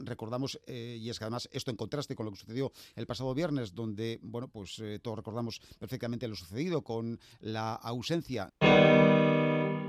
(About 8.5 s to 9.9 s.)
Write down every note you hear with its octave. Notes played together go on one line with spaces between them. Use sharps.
D#3 G3 B3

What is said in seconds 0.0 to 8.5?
Recordamos, y es que además esto en contraste con lo que sucedió el pasado viernes, donde, bueno, pues eh, todos recordamos perfectamente lo sucedido con la ausencia